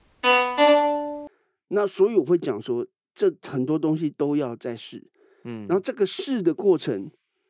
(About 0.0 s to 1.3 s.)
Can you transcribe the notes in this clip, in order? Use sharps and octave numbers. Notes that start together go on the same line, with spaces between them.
B3
D4